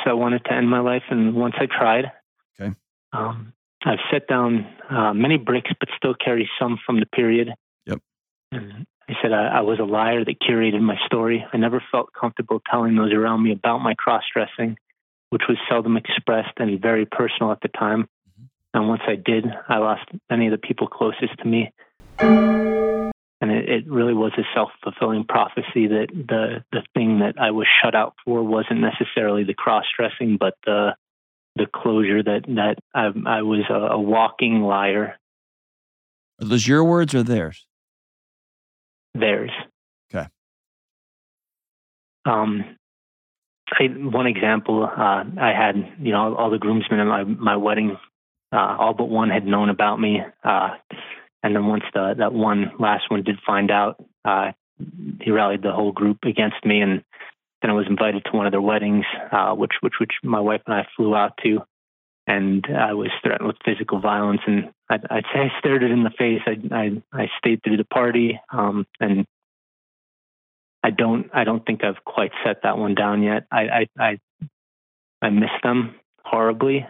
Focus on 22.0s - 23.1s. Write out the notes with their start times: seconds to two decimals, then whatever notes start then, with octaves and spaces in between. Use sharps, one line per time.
22.19 A3 A4 D#5 G5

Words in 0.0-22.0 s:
I wanted to end my life, and once I tried. Okay. Um, I've set down uh, many bricks, but still carry some from the period. Yep. And I said I, I was a liar that curated my story. I never felt comfortable telling those around me about my cross dressing, which was seldom expressed and very personal at the time. Mhm. And once I did, I lost many of the people closest to me.